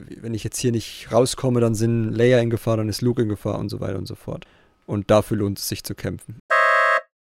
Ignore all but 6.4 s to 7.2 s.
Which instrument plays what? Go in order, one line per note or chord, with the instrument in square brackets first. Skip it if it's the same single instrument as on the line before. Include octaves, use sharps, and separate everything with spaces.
[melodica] C5 C#5 D#5 E5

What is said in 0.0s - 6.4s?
wenn ich jetzt hier nicht rauskomme, dann sind Leia in Gefahr, dann ist Luke in Gefahr und so weiter und so fort. Und dafür lohnt es sich zu kämpfen.